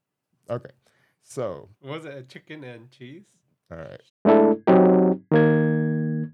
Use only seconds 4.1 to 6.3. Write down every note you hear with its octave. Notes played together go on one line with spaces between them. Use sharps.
G#3 A3 D4 E4 A4
F#3 C4 D#4 G4
D#3 A#3 G#6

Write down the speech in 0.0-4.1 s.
Okay. So, Was it a chicken and cheese? all right.